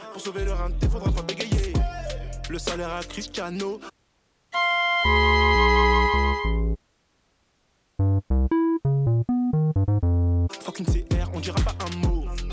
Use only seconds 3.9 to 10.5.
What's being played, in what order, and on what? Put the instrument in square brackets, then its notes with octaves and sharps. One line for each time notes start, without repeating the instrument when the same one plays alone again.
[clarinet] F5 [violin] C6
[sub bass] D2 [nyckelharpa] G#4 [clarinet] B5
[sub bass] B1
C#2
A1
[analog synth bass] G2
C2
E4
C#3
A#2
B3
D#3
G2
G#2
F2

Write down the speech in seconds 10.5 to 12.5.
Fuck une CR, on dira pas un mot.